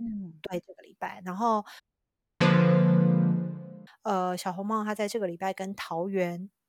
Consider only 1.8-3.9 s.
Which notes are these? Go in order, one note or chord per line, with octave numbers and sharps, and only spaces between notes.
D3 F3 G#3 A#3 B4 C5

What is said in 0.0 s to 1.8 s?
对这个礼拜，然后